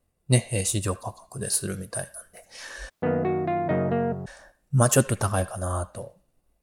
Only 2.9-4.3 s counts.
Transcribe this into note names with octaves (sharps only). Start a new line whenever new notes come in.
F#2 D#3 A#3 B3
F#4
F4
F#2 C#3 F#3 A#3 D#4
A#3